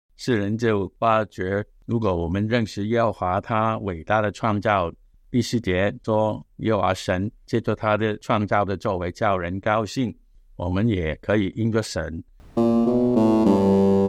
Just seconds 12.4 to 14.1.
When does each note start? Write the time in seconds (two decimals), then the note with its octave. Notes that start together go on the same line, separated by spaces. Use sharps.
12.57 A#2
12.87 B2
13.16 A2
13.46 G2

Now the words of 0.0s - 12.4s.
世人就发觉。如果我们认识耶和华他伟大的创造，第四节说耶和华神借着他的创造的作为叫人高兴，我们也可以因着神